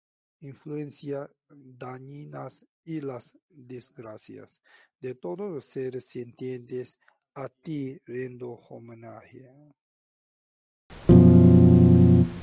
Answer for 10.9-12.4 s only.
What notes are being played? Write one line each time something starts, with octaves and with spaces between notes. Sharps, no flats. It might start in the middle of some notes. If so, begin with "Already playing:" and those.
F#2 B2 F3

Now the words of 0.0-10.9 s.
influencia dañinas y las desgracias de todos los seres sintientes, a ti rendo homenaje.